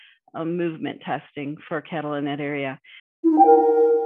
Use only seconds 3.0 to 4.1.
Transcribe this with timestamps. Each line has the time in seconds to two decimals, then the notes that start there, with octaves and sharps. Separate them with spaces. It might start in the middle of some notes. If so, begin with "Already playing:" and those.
3.24 E4
3.31 D#4
3.38 G5
3.46 A#4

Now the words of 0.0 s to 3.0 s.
um, movement testing for cattle in that area.